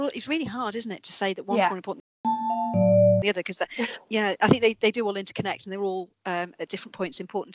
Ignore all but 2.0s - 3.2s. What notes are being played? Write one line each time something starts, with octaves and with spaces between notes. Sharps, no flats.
A#3 A5
F5
A2 F#3 D5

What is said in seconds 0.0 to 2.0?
all. It's really hard, isn't it, to say that one's Yeah. more important